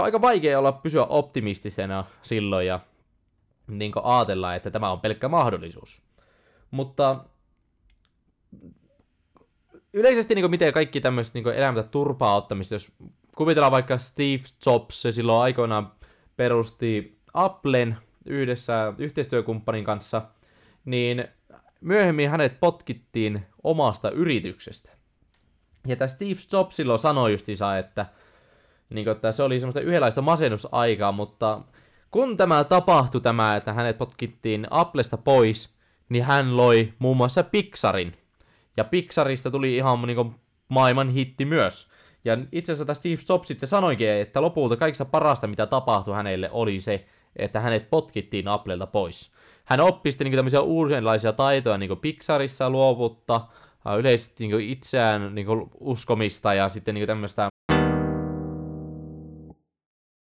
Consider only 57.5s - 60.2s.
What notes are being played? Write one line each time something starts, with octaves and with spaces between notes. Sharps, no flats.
D#2 D#3 G3 B3 A5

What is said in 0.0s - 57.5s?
on aika vaikea olla pysyä optimistisena silloin ja niin ajatella, että tämä on pelkkä mahdollisuus. Mutta yleisesti niin miten kaikki tämmöiset niin elämältä turpaa ottamista, jos kuvitellaan vaikka Steve Jobs, se silloin aikoinaan perusti Applen yhdessä yhteistyökumppanin kanssa, niin myöhemmin hänet potkittiin omasta yrityksestä. Ja tämä Steve Jobs silloin sanoi justiinsa, että, niin kuin, että se oli semmoista yhdenlaista masennusaikaa, mutta kun tämä tapahtui tämä, että hänet potkittiin Applesta pois, niin hän loi muun muassa Pixarin. Ja Pixarista tuli ihan niin kuin, maailman hitti myös. Ja itse asiassa Steve Jobs sitten sanoikin, että lopulta kaikista parasta, mitä tapahtui hänelle, oli se, että hänet potkittiin Applelta pois. Hän oppi sitten niin tämmöisiä uudenlaisia taitoja, niin kuin Pixarissa luovutta, yleisesti niin itseään niin uskomista ja sitten niin tämmöistä